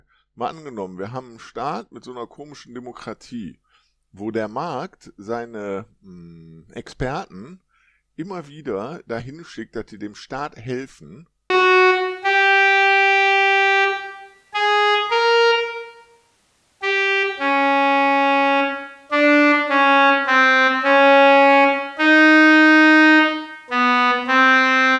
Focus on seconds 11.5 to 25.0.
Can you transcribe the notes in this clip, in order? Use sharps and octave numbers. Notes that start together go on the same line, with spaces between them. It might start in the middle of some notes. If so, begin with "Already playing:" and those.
Already playing: F#4
G4
G#4
A#4
G4
C#4
D4
C#4
C4
C#4
D#4
B3
C4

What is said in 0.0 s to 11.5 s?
mal angenommen, wir haben einen Staat mit so einer komischen Demokratie wo der Markt seine mh, hm, Experten immer wieder dahin schickt, dass die dem Staat helfen.